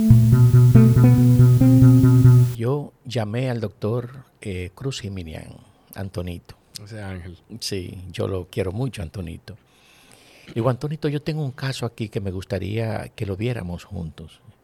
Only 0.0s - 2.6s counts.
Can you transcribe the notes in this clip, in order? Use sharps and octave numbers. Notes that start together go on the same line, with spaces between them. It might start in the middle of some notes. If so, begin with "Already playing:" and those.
Already playing: A3
A#2
B2
B2
B2 A3
B2
B3
B2
B2
B2 C4
B2
B2
B2